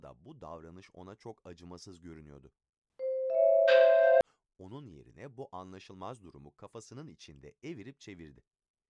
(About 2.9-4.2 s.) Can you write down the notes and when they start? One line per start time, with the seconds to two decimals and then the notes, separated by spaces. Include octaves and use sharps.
2.99 C5
3.30 E5
3.35 C#5
3.68 C5 E5
4.03 F5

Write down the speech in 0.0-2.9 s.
da bu davranış ona çok acımasız görünüyordu.